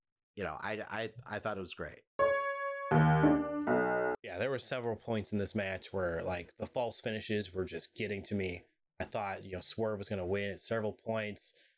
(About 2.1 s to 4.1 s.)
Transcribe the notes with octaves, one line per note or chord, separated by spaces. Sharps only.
C#5
D#2
D4
B1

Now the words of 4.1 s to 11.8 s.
Yeah, there were several points in this match where like the false finishes were just getting to me I thought you know Swerve was going to win at several points.